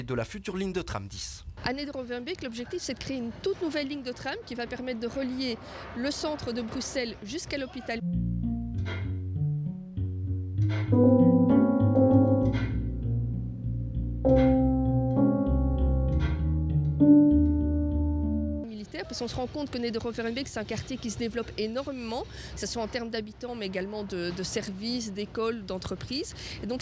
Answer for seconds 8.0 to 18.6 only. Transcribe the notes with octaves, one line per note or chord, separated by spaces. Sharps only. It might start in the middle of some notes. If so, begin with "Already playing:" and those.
Already playing: F3
A#1
A#3
F#2
F#2
D3
F#3
F#2
F#2
G#2
G#2 B3
C4
F3
A3 C#4
G#2
C4
G#2 C#4
C4
A#1
A#1
A#2
F#3
A#1
A#1
C2 C4
C2
B2
G#3 C#4
C2
C2
D#2
D#2
D3
G3 D4
D#2
D#2
D#2
A3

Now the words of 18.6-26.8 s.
militaire, parce qu'on se rend compte que Nederoverenbeek, c'est un quartier qui se développe énormément, que ce soit en termes d'habitants, mais également de, services, d'écoles, d'entreprises. Et donc